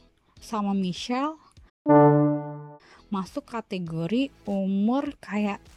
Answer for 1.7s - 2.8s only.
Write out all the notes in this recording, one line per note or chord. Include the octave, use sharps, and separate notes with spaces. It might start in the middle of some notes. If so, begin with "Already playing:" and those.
D3 D4